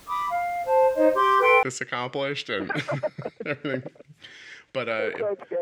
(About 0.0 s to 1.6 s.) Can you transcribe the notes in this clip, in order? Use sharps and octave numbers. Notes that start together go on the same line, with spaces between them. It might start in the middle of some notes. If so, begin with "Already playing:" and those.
B5 D6 D#6
F5
C5 A5
D#4 C5 C#5 D#5
G4 C6 D6 G6
A4 B4 G5 C6